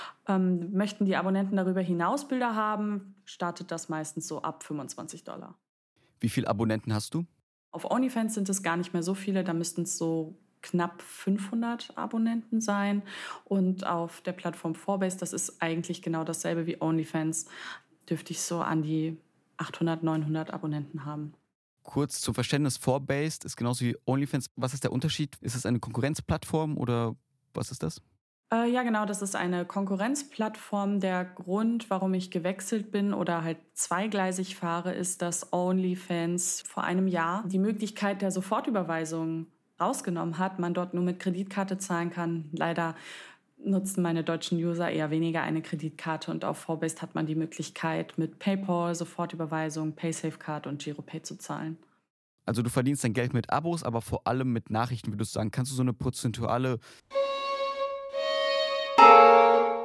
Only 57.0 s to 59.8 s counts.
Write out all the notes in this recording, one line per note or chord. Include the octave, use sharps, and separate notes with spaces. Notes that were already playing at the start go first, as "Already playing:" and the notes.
C#5
C#5 D#5
A#3 G#4 A4 C#5 A#5